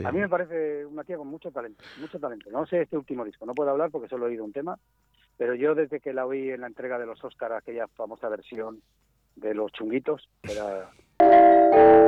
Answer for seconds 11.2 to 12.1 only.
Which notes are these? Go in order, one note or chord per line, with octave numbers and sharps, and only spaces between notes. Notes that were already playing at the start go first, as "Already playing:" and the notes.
Already playing: E4 G4 D5 E5 F5
F5
F5
E4 A4 D5 G5